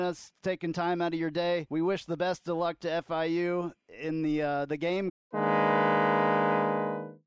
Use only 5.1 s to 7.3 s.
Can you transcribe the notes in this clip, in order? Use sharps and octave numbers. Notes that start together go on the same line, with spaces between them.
D#3 G#3 A#3 D4 B4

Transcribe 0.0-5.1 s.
us, taking time out of your day. We wish the best of luck to FIU in the uh, the game